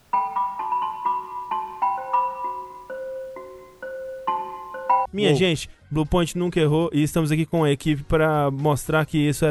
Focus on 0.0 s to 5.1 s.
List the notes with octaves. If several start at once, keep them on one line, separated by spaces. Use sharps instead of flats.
A4 G5 B5
B5 D6
F#4 A5 C6
B5
A5 C6
F#4 B5 D6
F#4 A5 C6
G5 B5
C5
B5 D6
F#4
C5
F#4
C5
F#4 A5 C6
C5
G5 B5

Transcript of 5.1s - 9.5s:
Minha Uou. gente, Bluepoint nunca errou e estamos aqui com a equipe para mostrar que isso é